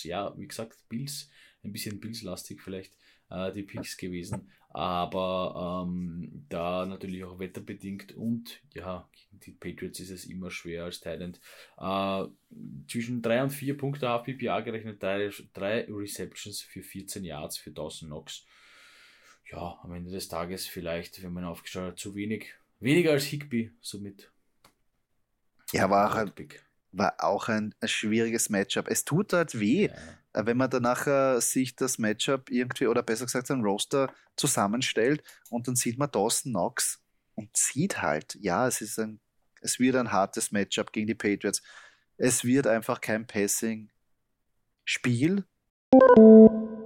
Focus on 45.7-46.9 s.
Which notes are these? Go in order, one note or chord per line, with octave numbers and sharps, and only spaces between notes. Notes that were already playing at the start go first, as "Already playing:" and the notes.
C4
C5
B4
A3